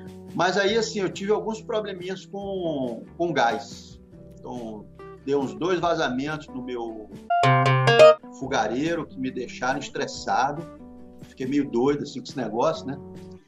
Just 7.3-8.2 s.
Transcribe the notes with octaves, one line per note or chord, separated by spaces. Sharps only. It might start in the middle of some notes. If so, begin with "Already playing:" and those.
Already playing: F5
C3
C3
A#3
D#5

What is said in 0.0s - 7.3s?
Mas aí, assim, eu tive alguns probleminhas com, com gás. Então, deu uns dois vazamentos no meu